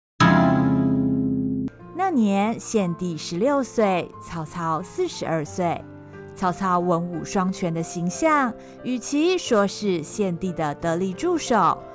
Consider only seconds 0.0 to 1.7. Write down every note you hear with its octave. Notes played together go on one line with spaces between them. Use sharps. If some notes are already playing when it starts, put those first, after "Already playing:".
F2 C#3 G#3 E4 F4 G#4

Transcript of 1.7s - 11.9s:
那年献帝十六岁，曹操四十二岁。曹操文武双全的形象，与其说是献帝的得力助手。